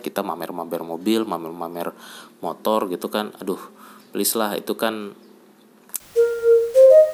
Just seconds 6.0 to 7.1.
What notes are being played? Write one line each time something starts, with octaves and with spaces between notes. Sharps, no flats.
A#4
C5
D#5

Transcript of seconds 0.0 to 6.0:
Kita mamer-mamer mobil mamer-mamer motor gitu kan. Aduh please lah itu kan